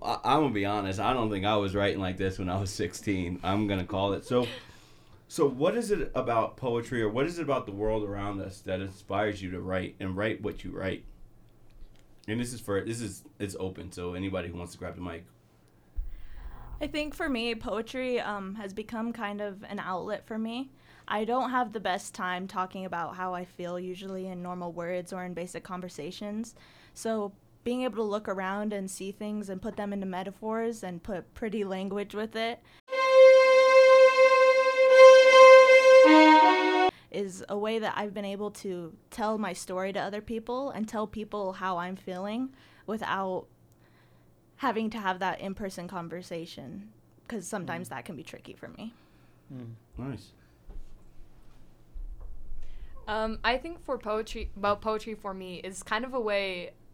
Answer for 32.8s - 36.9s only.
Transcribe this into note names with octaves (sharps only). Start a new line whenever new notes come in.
C5
C5
C5
C5
D#4
F#4